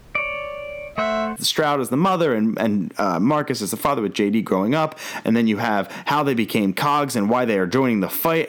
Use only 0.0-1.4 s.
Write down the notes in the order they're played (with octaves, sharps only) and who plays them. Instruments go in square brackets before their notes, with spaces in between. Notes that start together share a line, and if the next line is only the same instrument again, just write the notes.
[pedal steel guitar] C#5 D5
[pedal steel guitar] A3 C5 F#5 [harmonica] E5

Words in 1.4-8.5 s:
the Stroud as the mother and and uh, Marcus as the father with JD growing up. And then you have how they became cogs and why they are joining the fight